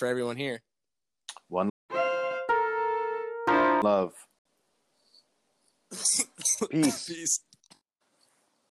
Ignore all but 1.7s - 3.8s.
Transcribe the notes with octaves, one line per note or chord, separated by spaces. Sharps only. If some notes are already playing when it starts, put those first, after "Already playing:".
C5 F5
A4 A#4
F3 D4 E4 A#4 C5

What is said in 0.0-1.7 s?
for everyone here. One